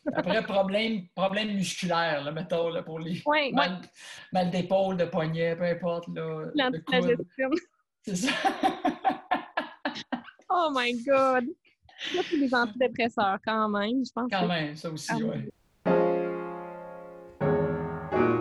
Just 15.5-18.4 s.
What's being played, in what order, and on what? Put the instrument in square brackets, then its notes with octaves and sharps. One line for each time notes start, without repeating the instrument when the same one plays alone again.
[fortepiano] F3 G#3 C#4 D#5 F5
G#1 E2 G#3 C#5
A#2 G#3 D#4 F#4 G#4